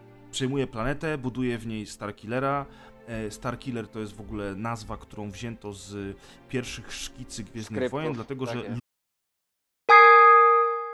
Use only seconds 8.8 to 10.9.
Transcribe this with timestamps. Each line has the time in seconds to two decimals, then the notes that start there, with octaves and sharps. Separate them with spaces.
9.89 A#4 G#5 D#6 G#6 C7